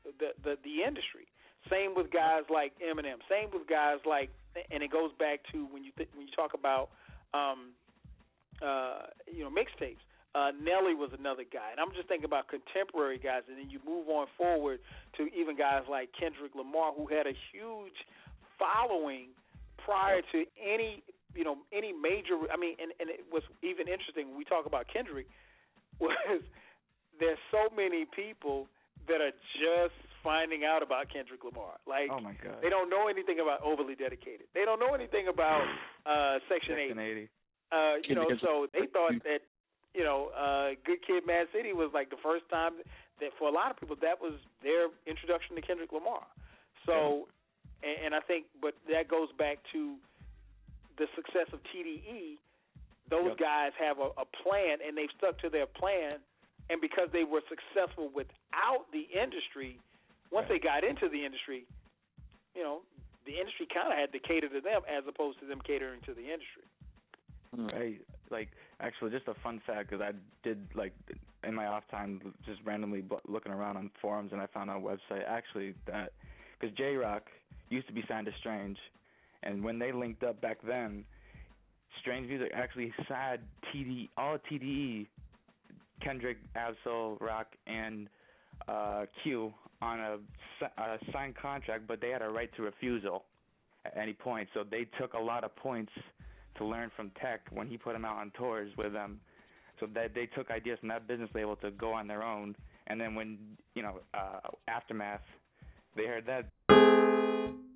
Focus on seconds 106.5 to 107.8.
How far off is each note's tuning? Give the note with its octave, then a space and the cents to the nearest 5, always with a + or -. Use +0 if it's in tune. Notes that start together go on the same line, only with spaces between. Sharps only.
A3 -40 C4 -35 G#4 -20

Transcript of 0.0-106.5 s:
the the the industry. Same with guys like Eminem. Same with guys like, and it goes back to when you th- when you talk about um, uh, you know mixtapes. Uh, Nelly was another guy, and I'm just thinking about contemporary guys, and then you move on forward to even guys like Kendrick Lamar, who had a huge following prior to any you know any major. I mean, and and it was even interesting when we talk about Kendrick was there's so many people that are just finding out about Kendrick Lamar. Like, oh my god, they don't know anything about overly dedicated. They don't know anything about uh Section, Section 80. 80. Uh, you know, so they thought that you know, uh Good Kid, Mad City was like the first time that for a lot of people that was their introduction to Kendrick Lamar. So, yeah. and, and I think, but that goes back to the success of TDE. Those yep. guys have a, a plan, and they've stuck to their plan and because they were successful without the industry, once right. they got into the industry, you know, the industry kind of had to cater to them as opposed to them catering to the industry. Mm, right. Like, actually, just a fun fact because I did like in my off time just randomly looking around on forums and I found a website actually that because Jay Rock used to be signed to Strange, and when they linked up back then, Strange Music actually signed TD all TDE Kendrick, Ab-Soul, Rock, and uh, Q on a, a signed contract, but they had a right to refusal at any point. So they took a lot of points to learn from Tech when he put them out on tours with them. So that they took ideas from that business label to go on their own. And then when you know uh, aftermath, they heard that